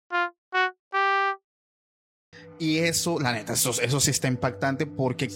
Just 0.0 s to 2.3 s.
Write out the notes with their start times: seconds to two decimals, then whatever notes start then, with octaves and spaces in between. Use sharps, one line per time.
0.12 F4
0.54 F#4
0.94 G4